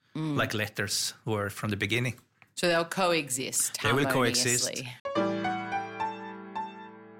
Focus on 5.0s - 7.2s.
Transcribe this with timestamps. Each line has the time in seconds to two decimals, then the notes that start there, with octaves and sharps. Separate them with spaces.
5.05 C#5
5.15 A2 E3 G3 D5
5.44 F#5
5.72 G5
6.00 A5
6.56 A5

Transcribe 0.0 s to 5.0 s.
mm. like letters were from the beginning. So they'll coexist. They will coexist.